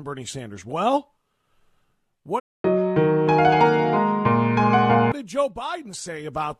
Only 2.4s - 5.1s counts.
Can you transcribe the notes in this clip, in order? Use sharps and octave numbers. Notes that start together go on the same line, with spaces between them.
F#3 D#5
D#3
D#3 G#5
F5
F#5
G#5
A#3 A#5
G#3
A#2
G#3 G#5
F#5
A#2 F5